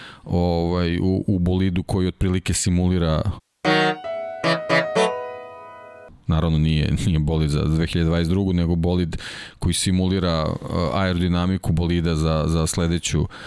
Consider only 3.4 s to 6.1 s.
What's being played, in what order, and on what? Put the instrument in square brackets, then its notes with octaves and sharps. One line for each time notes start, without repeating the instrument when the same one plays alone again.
[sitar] D#3 F#3 [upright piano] F#5
[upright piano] E5
[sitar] C#3 E3 [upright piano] D#5
[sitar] C#3 E3 [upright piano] D#5
[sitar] F#3 A3 [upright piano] B4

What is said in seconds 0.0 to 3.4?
ovaj, u, u bolidu koji otprilike simulira